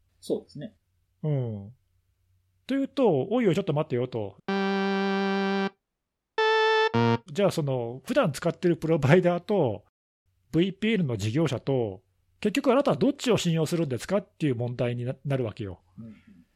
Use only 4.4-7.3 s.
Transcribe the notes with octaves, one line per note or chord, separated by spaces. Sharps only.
G3
A4
A#2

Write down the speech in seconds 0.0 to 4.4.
そうですね。うん。というと、おいおいちょっと待ってよと。